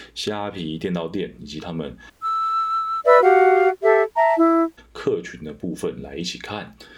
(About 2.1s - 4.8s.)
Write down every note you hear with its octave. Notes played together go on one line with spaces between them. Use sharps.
E6
B4 D5 E5 E6
F#4 G4 F5 F#5
G4 A4 E5
E5 A5 A#5
E4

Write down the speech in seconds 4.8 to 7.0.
客群的部分来一起看。